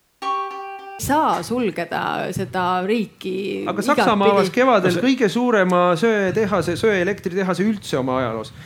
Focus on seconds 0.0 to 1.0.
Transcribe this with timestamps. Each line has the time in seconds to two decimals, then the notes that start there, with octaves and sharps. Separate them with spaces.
0.22 G4 C#6
0.51 G4
0.79 G4